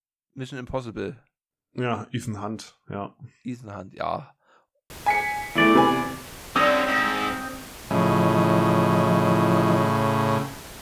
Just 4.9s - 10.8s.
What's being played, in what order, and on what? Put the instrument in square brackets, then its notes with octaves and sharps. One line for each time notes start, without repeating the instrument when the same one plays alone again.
[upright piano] G#5 B6 C#7
[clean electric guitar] E2 D5 [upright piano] E3 A3 E4
[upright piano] C3 B4 G#5
[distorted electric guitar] D3 C#4 [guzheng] G3 E4 [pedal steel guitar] C4 [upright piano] D#6 E6 A#6
[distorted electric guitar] G#2
[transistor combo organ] A2 C#3 [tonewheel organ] E3 F3 D#5